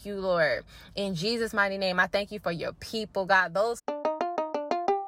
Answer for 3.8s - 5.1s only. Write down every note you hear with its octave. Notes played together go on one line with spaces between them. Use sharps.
D4
D#4
F4
D#4
D4
F4
G4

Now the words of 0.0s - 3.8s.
you, Lord. In Jesus' mighty name, I thank you for your people, God, those